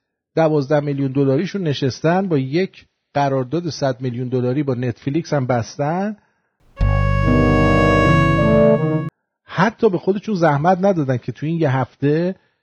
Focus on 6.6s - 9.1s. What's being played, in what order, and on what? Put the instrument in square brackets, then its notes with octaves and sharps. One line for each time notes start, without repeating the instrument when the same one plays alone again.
[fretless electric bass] G1 [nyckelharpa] C#5
[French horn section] G2 D#3 [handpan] B2 B3
[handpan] C#3 E3 E4
[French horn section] A3 D5
D#3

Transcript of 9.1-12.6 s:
حتی به خودشون زحمت ندادن که تو این یه هفته